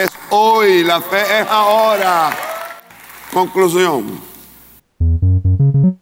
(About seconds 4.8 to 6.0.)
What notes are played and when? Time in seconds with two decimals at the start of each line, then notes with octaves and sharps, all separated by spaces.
5.00 E2
5.22 F#2
5.44 F#2
5.59 C#3
5.74 C#3
5.83 F#3